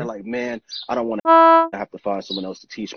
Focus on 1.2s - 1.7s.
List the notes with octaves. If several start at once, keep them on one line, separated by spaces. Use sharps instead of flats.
E4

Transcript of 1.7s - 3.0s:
to have to find someone else to teach